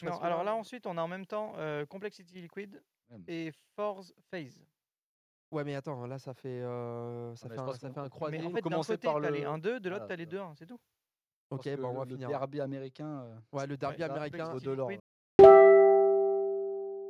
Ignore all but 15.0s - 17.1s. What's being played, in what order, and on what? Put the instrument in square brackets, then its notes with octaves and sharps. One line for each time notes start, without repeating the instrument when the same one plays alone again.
[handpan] G4 E5